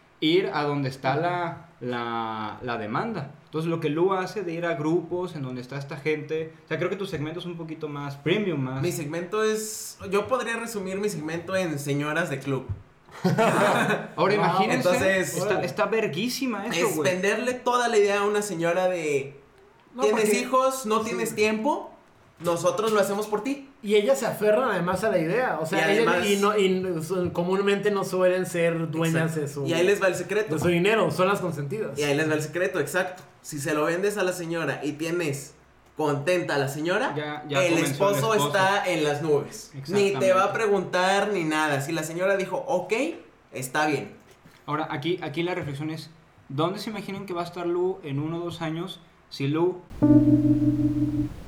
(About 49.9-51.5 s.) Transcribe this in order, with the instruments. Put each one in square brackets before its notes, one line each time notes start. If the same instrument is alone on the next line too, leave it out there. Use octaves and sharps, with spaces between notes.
[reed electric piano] B2 D4 D#4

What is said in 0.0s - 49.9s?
ir a donde está la, la, la demanda. Entonces, lo que Lu hace de ir a grupos en donde está esta gente, o sea, creo que tu segmento es un poquito más premium, más... Mi segmento es. Yo podría resumir mi segmento en señoras de club. Ahora Wow. imagínense, Entonces- está, está verguísima eso, es güey. venderle toda la idea a una señora de. No, ¿Tienes porque- hijos? ¿No tienes tiempo? Nosotros lo hacemos por ti. Y ellas se aferran además a la idea. O sea, Y ellas y no, y comúnmente no suelen ser dueñas Exacto. de su, Y ahí les va el secreto. de su dinero, son las consentidas. Y ahí les va el secreto, exacto. Si se lo vendes a la señora y tienes contenta a la señora, Ya- ya el, esposo está en las nubes. Ni te va a preguntar ni nada. Si la señora dijo, ok, está bien. Ahora, aquí, aquí la reflexión es, ¿dónde se imaginan que va a estar Lu en uno o dos años si Lu